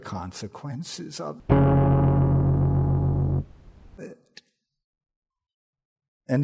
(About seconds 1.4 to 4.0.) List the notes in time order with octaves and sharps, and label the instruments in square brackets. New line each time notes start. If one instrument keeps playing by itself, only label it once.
[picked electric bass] F1 C#3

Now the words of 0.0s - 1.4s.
consequences of